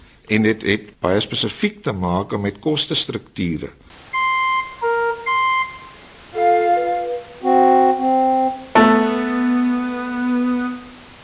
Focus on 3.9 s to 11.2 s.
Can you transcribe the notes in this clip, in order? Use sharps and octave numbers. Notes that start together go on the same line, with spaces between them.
C6
A#4
C6
F4 A4 F5
B4
C4 F#4
C4
A3 B3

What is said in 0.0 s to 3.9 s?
en dit het baie spesifiek te maak met kostestrukture.